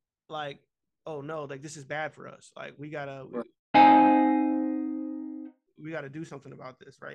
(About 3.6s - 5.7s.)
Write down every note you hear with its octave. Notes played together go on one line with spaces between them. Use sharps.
C4 D#4 C5 D#5 F#5 G#5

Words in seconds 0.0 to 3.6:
Like oh no like this is bad for us. Like we gotta we,